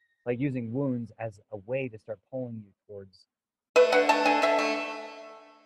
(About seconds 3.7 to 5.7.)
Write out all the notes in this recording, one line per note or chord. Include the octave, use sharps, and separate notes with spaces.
A3 B4
D3 F#5
A3 A5
D3 G#5
D3 E5
A3